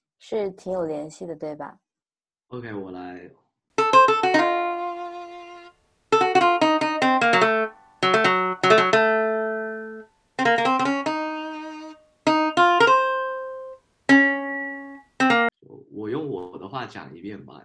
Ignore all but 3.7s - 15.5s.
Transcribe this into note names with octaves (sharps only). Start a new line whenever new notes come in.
A4
C5
A4
F#4
D#4
F4
A4
F#4
F#4
F4
D#4
D#4
C4
A#3
F#3
A3
F#3
A3
F#3
F#3
A3
F#3
A3
C4
A#3
A#3
C4
C4
C#4
D#4
D#4
F4
A#4
C5
C#4
C4
A#3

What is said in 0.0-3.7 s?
是挺有联系的，对吧？OK，我来，